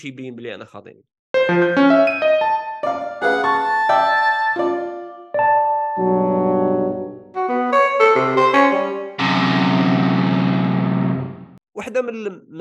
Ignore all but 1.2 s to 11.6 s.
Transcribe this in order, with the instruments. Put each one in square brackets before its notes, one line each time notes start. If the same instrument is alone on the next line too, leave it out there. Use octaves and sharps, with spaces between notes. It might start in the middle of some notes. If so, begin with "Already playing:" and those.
[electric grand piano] C5
F3
G6
C#4
E5
D#7
D#5
A5
[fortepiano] D5 F5
[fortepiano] G#4 B4 F5 [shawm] F#5
[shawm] A5 [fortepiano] C#6
[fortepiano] D5 E5 G5
F4 D5
[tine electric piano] D5 A5
[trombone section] B1 G2 F#3
[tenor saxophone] F#4
B3
C#5
A4
C3
C5
C#4
G3
[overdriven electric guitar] F#2 C3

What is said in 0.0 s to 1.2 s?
يبين بلي أنا خاطيني.